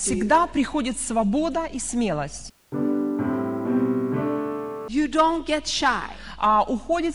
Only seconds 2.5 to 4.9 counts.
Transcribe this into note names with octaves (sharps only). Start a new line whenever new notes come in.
D3 G3 B3 D4
A2 G3 C4 E4
B2 G3 C4
D3 A3 D4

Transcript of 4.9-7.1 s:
You don't get shy. А уходит